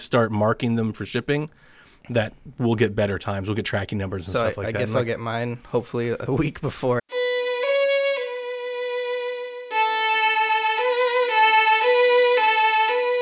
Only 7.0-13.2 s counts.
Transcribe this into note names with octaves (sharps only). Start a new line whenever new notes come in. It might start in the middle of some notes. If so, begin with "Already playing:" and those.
B4
C#5
B4
A4
B4
A4
B4
A4
B4